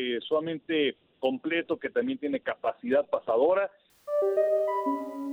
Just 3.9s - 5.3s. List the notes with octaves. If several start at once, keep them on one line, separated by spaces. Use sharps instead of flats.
D5
G4
D#5
B5
C#4